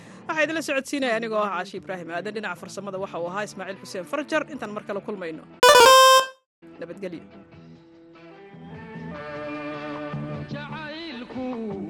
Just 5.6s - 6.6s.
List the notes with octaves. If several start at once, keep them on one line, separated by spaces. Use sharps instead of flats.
B4
D5
B4
A#4
C5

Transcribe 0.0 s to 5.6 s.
waxaa idinla socodsiinaya anigoo ah caashi ibraahim aadan. Dhinaca farsamada waxa uu ahaa ismaaciil xuseen farjar. Intaan mar kale kulmayno